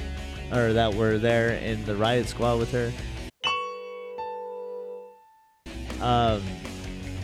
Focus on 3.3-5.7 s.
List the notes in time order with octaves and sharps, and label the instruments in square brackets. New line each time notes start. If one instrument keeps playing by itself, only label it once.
[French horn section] G3 A4 B4 [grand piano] C#6 E7 F#7
[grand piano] A5